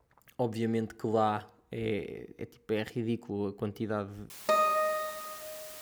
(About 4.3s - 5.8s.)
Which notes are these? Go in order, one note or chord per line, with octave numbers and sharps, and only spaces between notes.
D#5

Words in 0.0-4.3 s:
obviamente, que lá é, é, tipo, é ridículo a quantidade